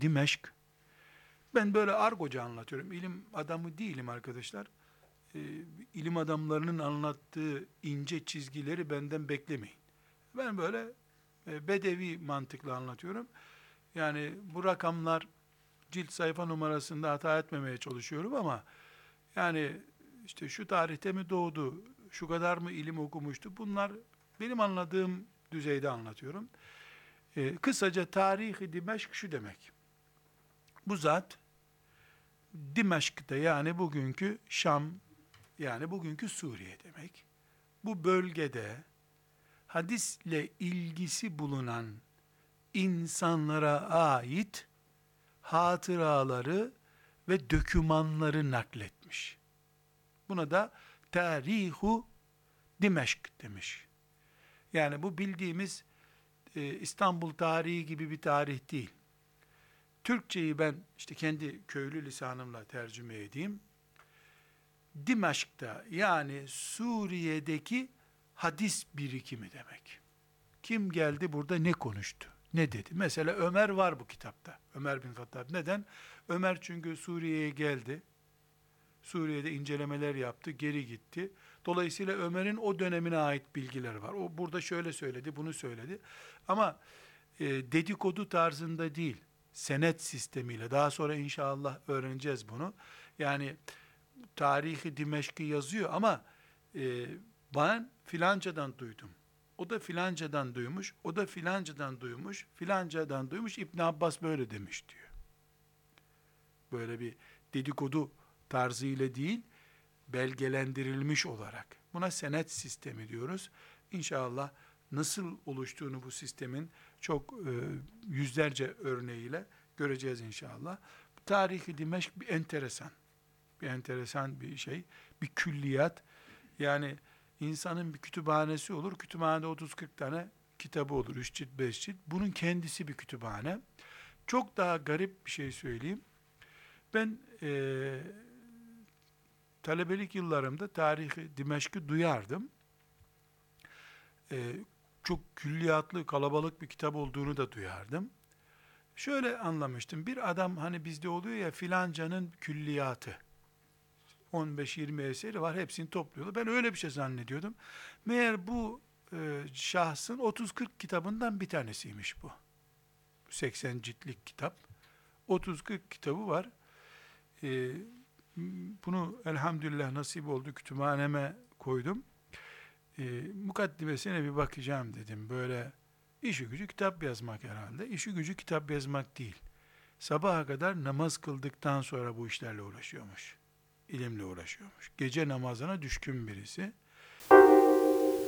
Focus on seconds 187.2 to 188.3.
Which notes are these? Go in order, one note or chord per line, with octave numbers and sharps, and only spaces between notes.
D#4 F#4 G4 A#4 C5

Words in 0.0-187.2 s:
Dimeşk ben böyle argoca anlatıyorum. İlim adamı değilim arkadaşlar. E, ilim adamlarının anlattığı ince çizgileri benden beklemeyin. Ben böyle e, bedevi mantıkla anlatıyorum. Yani bu rakamlar cilt sayfa numarasında hata etmemeye çalışıyorum ama yani işte şu tarihte mi doğdu, şu kadar mı ilim okumuştu bunlar benim anladığım düzeyde anlatıyorum. E, kısaca tarihi Dimeşk şu demek. Bu zat Dimeşk'te yani bugünkü Şam yani bugünkü Suriye demek. Bu bölgede hadisle ilgisi bulunan insanlara ait hatıraları ve dökümanları nakletmiş. Buna da tarihu Dimeşk demiş. Yani bu bildiğimiz e, İstanbul tarihi gibi bir tarih değil. Türkçeyi ben işte kendi köylü lisanımla tercüme edeyim. Dimaşk'ta yani Suriye'deki hadis birikimi demek. Kim geldi burada ne konuştu? Ne dedi? Mesela Ömer var bu kitapta. Ömer bin Hattab. Neden? Ömer çünkü Suriye'ye geldi. Suriye'de incelemeler yaptı, geri gitti. Dolayısıyla Ömer'in o dönemine ait bilgiler var. O burada şöyle söyledi, bunu söyledi. Ama e, dedikodu tarzında değil, senet sistemiyle. Daha sonra inşallah öğreneceğiz bunu. Yani tarihi Dimeşk'i yazıyor ama e, ben filancadan duydum. O da filancadan duymuş, o da filancadan duymuş, filancadan duymuş, İbn Abbas böyle demiş diyor. Böyle bir dedikodu tarzı ile değil, belgelendirilmiş olarak. Buna senet sistemi diyoruz. İnşallah nasıl oluştuğunu bu sistemin çok e, yüzlerce örneğiyle göreceğiz inşallah. Tarihi Dimeşk bir enteresan, bir enteresan bir şey, bir külliyat. Yani insanın bir kütüphanesi olur, kütüphanede 30-40 tane kitabı olur, 3 cilt, 5 cilt. Bunun kendisi bir kütüphane. Çok daha garip bir şey söyleyeyim. Ben e, talebelik yıllarımda tarihi Dimeşk'i duyardım. E, çok külliyatlı, kalabalık bir kitap olduğunu da duyardım. Şöyle anlamıştım. Bir adam hani bizde oluyor ya filancanın külliyatı. 15-20 eseri var. Hepsini topluyorlar. Ben öyle bir şey zannediyordum. Meğer bu e, şahsın 30-40 kitabından bir tanesiymiş bu. 80 ciltlik kitap. 30-40 kitabı var. E, bunu elhamdülillah nasip oldu kütüphaneme koydum. E, mukaddimesine bir bakacağım dedim. Böyle işi gücü kitap yazmak herhalde. İşi gücü kitap yazmak değil. Sabaha kadar namaz kıldıktan sonra bu işlerle uğraşıyormuş. İlimle uğraşıyormuş. Gece namazına düşkün birisi.